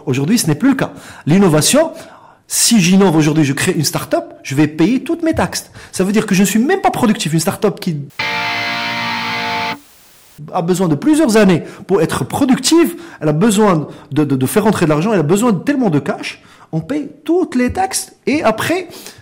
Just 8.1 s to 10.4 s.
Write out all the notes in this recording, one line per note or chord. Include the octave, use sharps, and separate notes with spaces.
A#3 D4